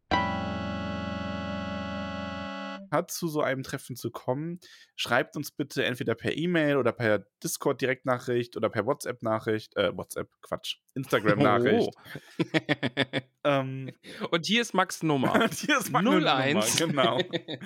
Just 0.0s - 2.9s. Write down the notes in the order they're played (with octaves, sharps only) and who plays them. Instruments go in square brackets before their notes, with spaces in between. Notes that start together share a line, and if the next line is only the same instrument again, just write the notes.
[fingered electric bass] F2 A2 [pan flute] G3 [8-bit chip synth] C#4 E5 F#6 [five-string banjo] G5 B5